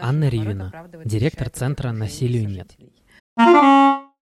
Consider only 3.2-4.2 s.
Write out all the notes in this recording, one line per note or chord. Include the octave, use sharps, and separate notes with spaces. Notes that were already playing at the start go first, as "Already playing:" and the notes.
A#3
F4
D4
C#4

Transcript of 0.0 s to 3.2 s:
Анна Ривина, директор Центра «Насилию нет».